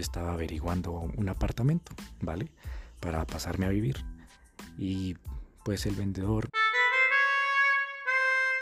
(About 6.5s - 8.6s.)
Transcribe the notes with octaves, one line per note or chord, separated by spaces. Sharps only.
A4
B4
C5
C#5
C5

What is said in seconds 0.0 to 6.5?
estaba averiguando un apartamento, ¿vale? Para pasarme a vivir. Y pues el vendedor,